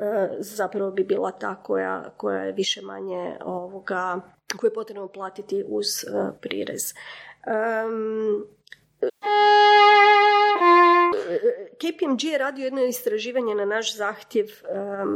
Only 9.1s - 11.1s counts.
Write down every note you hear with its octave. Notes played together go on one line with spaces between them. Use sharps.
G#4
F4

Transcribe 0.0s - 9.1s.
zapravo bi bila ta koja, koja je više manje ovoga, koju je potrebno platiti uz prirez. Um,